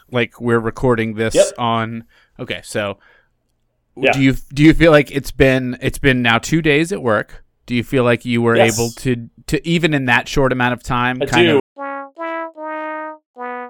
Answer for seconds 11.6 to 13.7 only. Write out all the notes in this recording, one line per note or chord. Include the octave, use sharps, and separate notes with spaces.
C#4
E4
D#4
B3